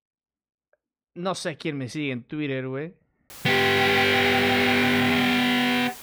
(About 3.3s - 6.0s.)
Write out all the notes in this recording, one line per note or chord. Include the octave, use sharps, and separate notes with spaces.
B3 G4